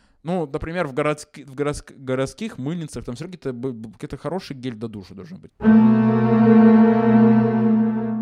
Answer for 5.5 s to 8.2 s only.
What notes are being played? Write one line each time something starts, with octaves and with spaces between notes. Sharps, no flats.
B2 A3 A#3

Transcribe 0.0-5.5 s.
ну, например, в, городски, в городск, городских мыльницах там все какие-то, какие-то хороший гель до душа должен быть.